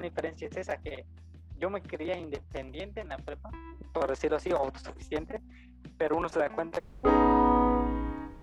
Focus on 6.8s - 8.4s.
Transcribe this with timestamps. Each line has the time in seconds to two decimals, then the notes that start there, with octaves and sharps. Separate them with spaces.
7.05 A1 B3 C#4 D#4 G#4 A#5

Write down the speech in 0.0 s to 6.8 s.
diferencia es esa, que yo me creía independiente en la prepa, por decirlo así, o autosuficiente, pero uno se da cuenta